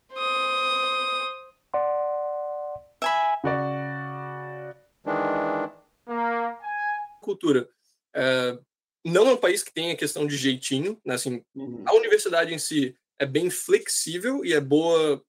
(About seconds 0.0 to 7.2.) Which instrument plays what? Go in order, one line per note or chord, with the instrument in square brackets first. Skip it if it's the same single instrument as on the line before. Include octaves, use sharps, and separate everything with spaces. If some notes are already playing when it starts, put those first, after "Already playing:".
[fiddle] C5 D#6
[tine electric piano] D5 F#5 C6
[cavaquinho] E5 G#5 B5
[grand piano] C#3 F#4 D5
[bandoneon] D#3 E3 G#3 D4
[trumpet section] A#3
G#5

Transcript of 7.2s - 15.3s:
cultura, é, não é um país que tem a questão de jeitinho, né? Assim, uhum. a universidade em si é bem flexível e é boa,